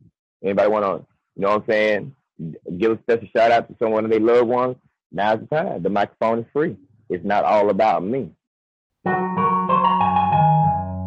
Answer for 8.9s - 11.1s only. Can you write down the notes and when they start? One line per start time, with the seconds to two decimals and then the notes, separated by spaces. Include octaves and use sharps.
9.06 F#3 F#4
9.37 F#3 A#4
9.69 F#3 C5
9.84 A#5
10.00 F#2 G#5
10.16 G#5
10.32 D#3 G#5
10.63 F#2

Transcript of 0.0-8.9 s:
Anybody want to, you know what I'm saying? Give a special shout out to someone of their loved ones. Now's the time. The microphone is free. It's not all about me.